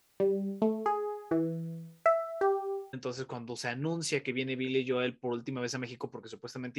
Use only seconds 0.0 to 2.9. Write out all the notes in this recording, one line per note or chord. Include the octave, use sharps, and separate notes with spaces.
G3
A3
G#4
E3
E5
G4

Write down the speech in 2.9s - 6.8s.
Entonces, cuando se anuncia que viene Billy Joel por última vez a México, porque supuestamente